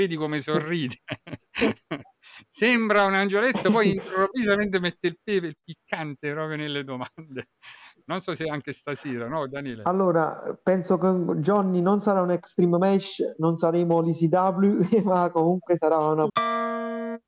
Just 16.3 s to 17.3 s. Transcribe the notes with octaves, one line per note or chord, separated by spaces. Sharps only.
A#3 E5 D6